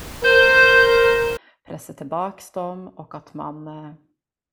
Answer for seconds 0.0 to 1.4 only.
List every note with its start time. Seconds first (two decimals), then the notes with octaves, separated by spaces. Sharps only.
0.24 A#4 C5 G6